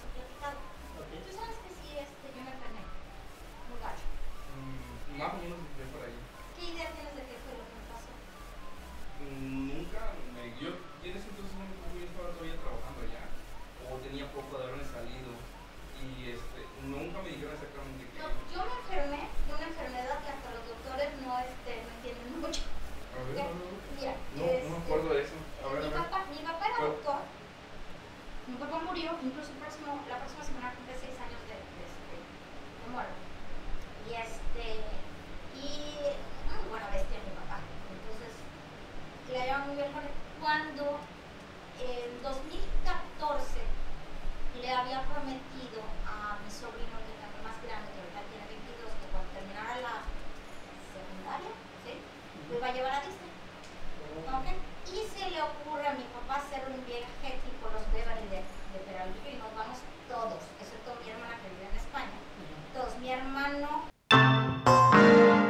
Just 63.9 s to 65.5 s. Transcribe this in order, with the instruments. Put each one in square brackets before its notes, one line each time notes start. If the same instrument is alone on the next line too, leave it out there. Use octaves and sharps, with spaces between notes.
[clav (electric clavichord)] C3 A3 A5
[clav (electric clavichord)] B2 [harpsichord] C5
[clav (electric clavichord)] D#3 F#3 [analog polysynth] G#3 D4 F5 [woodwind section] A#3 A#4